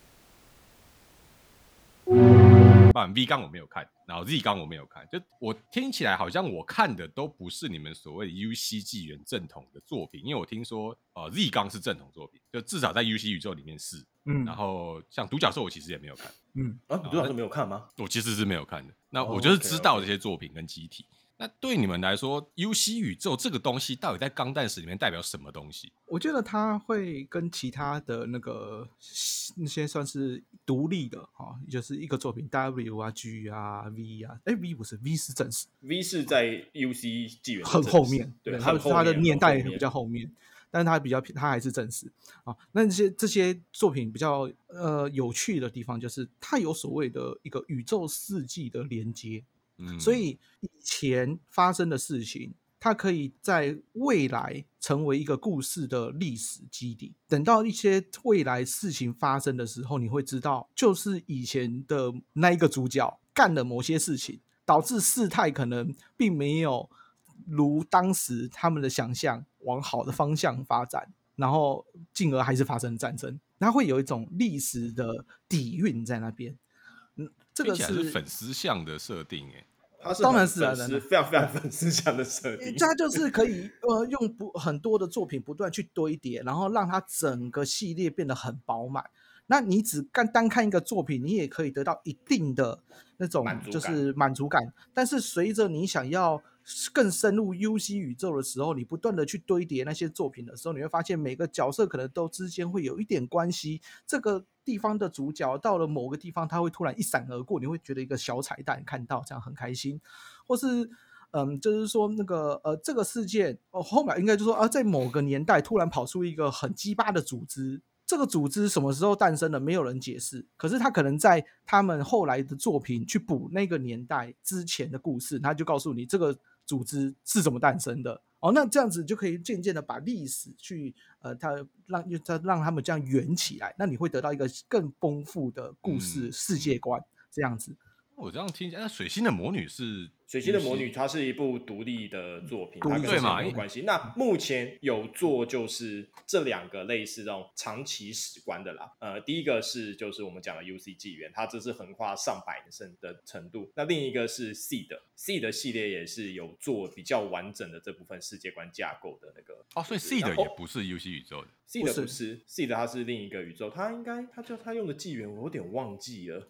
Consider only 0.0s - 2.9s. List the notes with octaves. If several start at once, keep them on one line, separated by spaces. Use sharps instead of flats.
G2 A#2 B3 F#4